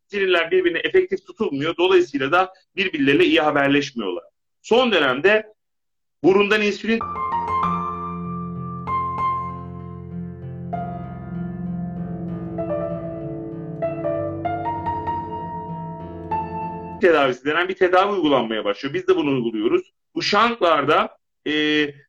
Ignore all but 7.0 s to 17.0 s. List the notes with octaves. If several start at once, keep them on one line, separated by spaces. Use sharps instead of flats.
F2 D6
C6
F2 A#5
C6
F3 D6
C4
C3
C3
F2 C6
F2 C6
C4
C4
F3
C3
C2 F5
F3
F3
F3
A1
A1
A1 E5
D5
E5
A1
D3
A1
A1 E5
D5
G2
A3 F5
A#5
F2
A#5
A3 A#5
E3
E3
F2
A3 A5
F2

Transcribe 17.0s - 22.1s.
tedavisi denen bir tedavi uygulanmaya başlıyor. Biz de bunu uyguluyoruz. Bu şanklarda e,